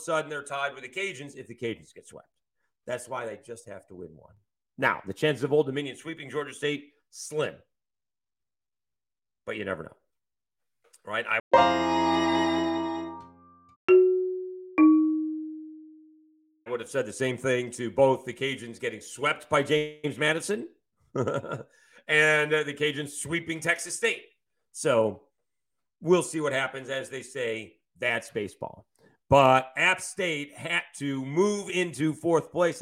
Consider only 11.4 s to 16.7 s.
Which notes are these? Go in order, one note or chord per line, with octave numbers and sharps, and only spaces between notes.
F2 E4 G#4 C5 F5 A#5 D6 A#6
F#4
D#4